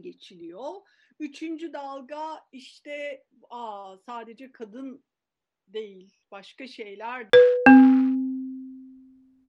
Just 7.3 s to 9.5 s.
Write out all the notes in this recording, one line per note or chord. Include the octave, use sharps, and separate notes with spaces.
B4
C4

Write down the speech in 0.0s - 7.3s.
geçiliyor. Üçüncü dalga işte aa, sadece kadın değil, başka şeyler